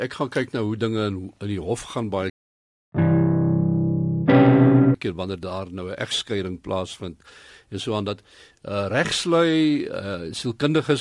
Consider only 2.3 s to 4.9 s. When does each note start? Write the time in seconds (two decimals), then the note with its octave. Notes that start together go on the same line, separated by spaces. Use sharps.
2.94 C2 G2 E3
4.28 B1 C3 C#4 G4 B4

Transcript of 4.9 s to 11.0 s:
keer wanneer daar nou 'n egskeiding plaasvind. Is so aan dat uh, regslui uh, sielkundiges